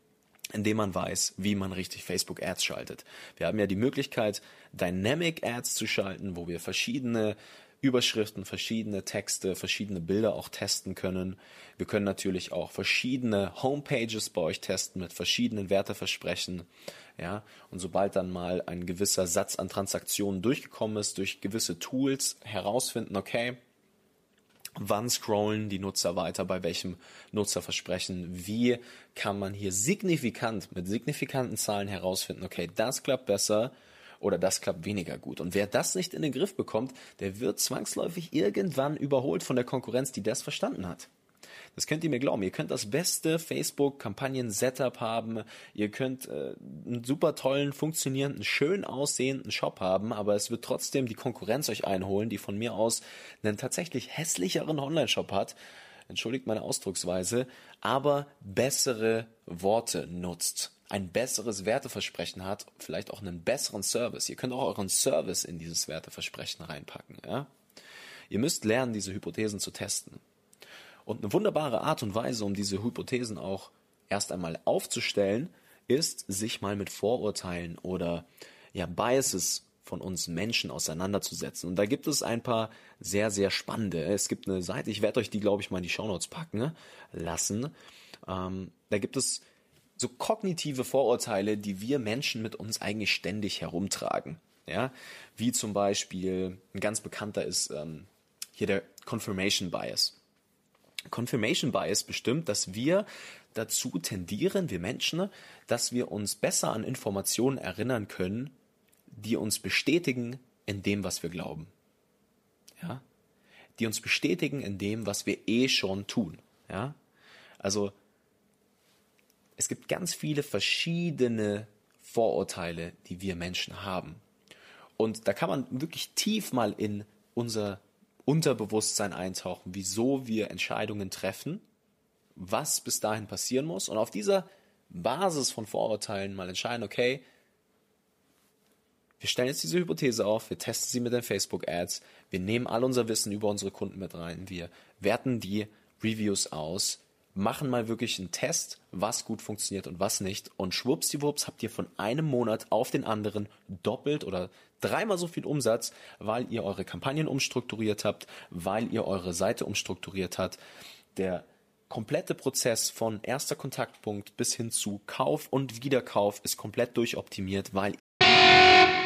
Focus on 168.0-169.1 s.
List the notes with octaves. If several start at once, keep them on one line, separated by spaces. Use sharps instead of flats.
F#4 F5